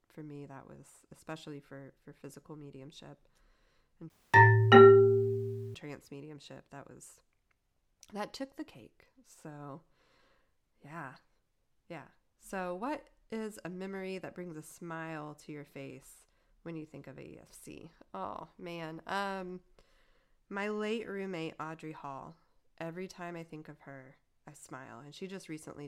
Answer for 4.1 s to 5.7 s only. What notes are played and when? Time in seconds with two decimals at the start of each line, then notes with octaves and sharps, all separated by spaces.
4.34 A2 A6 A#6
4.72 A#3 G4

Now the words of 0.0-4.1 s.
for me that was especially for for physical mediumship and